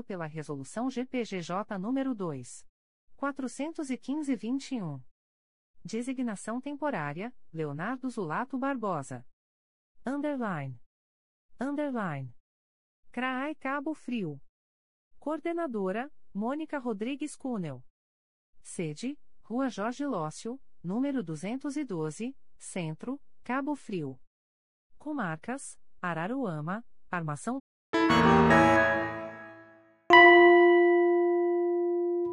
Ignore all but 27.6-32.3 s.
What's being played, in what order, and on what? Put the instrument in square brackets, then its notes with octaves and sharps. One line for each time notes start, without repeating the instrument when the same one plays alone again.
[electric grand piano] E4 A4
[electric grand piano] A1 E2 A#3 [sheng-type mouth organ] C#6 F#6
[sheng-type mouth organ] G4
[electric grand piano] A2 C#5 A#6 [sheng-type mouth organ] E4 G#5
[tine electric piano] F4 B5